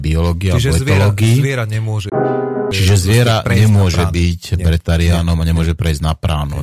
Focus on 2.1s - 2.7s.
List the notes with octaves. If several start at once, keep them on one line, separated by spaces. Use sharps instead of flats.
C3 D#3 G#3 B3
G#3 B3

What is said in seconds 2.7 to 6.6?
Čiže zviera nemôže byť Nie. pretariánom a nemôže prejsť na pránu.